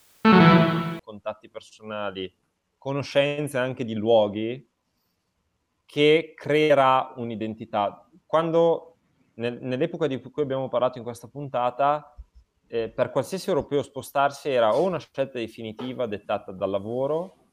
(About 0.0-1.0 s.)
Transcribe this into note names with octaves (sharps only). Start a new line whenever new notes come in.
A3
F#3
E3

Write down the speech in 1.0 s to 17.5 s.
contatti personali, conoscenze anche di luoghi che creerà un'identità. Quando nel, nell'epoca di cui abbiamo parlato in questa puntata, eh, per qualsiasi europeo spostarsi era o una scelta definitiva dettata dal lavoro